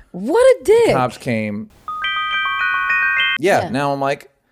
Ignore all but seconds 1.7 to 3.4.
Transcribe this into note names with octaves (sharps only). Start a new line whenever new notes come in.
D#6
G6 B6 D7 G7
D#6
G6 B6 D7 G7
C#6
F#6 A#6 D#7
C#6
F#6 A#6 D#7
G6
C7 E7 G7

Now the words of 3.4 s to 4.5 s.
Yeah, Yeah. Now I'm like,